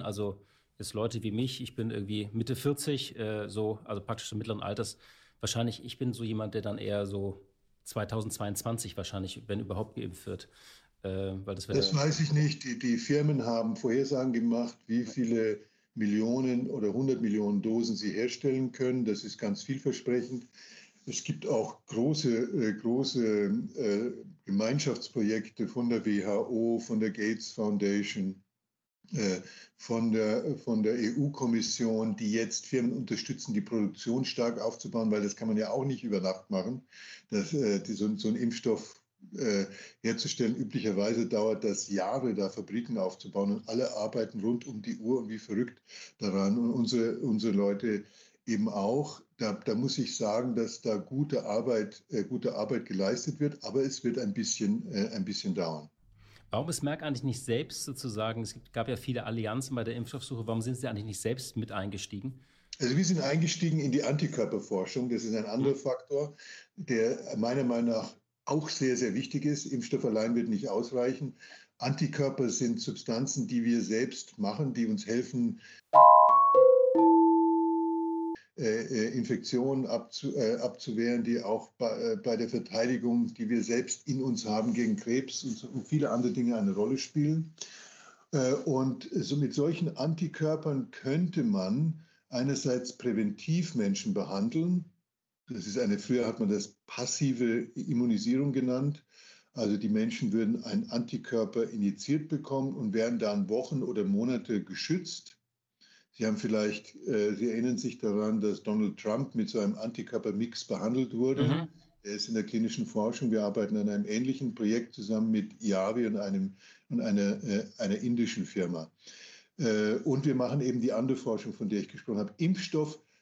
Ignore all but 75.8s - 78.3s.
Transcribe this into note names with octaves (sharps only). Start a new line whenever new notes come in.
D#5 F5 G#5 B5 C6
C#6
B4 C5
E4 A5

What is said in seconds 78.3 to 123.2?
Infektionen abzu, äh, abzuwehren, die auch bei, bei, der Verteidigung, die wir selbst in uns haben gegen Krebs und, so, und viele andere Dinge eine Rolle spielen. und so mit solchen Antikörpern könnte man einerseits präventiv Menschen behandeln. Das ist eine, früher hat man das passive Immunisierung genannt. Also die Menschen würden einen Antikörper injiziert bekommen und wären dann Wochen oder Monate geschützt Sie haben vielleicht, äh, Sie erinnern sich daran, dass Donald Trump mit so einem Antikörpermix behandelt wurde. Mhm. Er ist in der klinischen Forschung. Wir arbeiten an einem ähnlichen Projekt zusammen mit IAVI und, einem, und einer, äh, einer indischen Firma. Äh, und wir machen eben die andere Forschung, von der ich gesprochen habe. Impfstoff,